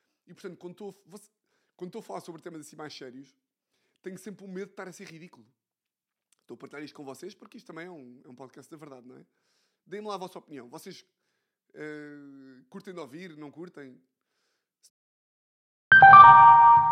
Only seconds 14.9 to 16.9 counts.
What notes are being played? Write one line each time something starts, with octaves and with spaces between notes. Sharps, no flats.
G6
G5
D6
A#5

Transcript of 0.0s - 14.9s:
E portanto, quando estou, quando estou a falar sobre temas assim mais sérios, tenho sempre o medo de estar a ser ridículo. Estou a partilhar isto com vocês porque isto também é um, é um podcast da verdade, não é? Deem-me lá a vossa opinião. Vocês uh, curtem de ouvir, não curtem? Se